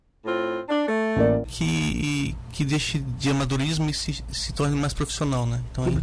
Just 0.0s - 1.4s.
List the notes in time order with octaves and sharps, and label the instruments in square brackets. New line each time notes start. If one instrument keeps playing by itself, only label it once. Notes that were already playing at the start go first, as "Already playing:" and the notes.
[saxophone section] A2 C4 F4
D4
A3
[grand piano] A1 A#3 D5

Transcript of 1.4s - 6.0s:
que, que deixe de amadorismo e se, se torne mais profissional, né? Então, o, clube,